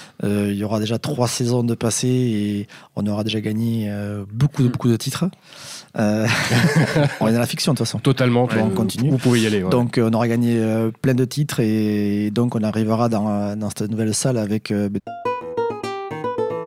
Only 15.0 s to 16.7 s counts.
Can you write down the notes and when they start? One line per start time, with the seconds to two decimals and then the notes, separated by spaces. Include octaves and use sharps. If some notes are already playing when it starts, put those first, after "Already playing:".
15.07 F5
15.25 B4
15.41 E2
15.57 A#4
15.70 G#4
15.83 G4
16.11 D#3
16.24 B4
16.38 A4
16.50 E3